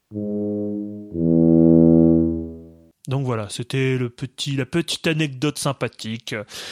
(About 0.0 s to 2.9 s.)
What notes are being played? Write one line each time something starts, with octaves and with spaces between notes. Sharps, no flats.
G#2
E2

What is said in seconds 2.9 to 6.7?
Donc voilà, c'était le petit, la petite anecdote sympathique.